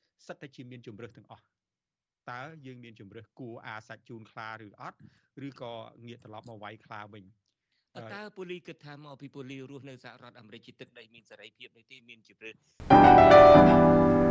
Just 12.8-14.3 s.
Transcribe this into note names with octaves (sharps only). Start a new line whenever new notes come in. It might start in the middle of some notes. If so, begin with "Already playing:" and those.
E2 B2 G3 D4 G5
F#5
E5
D5 F#5
G2 E3 G3 B3 D4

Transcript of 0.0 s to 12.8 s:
សិតតែជាមានជំរឹះទាំងអស់តើយើងមានជំរឹះគួរអាសាច់ជូនខ្លាឬអត់ឬក៏ងាកត្រឡប់មកវាយខ្លាវិញតើពូលីគិតថាមកពីពូលីរស់នៅសហរដ្ឋអាមេរិកជាទឹកដីមានសេរីភាពនេះទេមានជំរឹះ